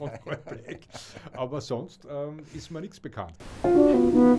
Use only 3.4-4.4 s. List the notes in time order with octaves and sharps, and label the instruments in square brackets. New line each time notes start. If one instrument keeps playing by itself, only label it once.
[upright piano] F4
[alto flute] D4 [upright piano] F#4
[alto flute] B3 [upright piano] F4
[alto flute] B3 [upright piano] D#4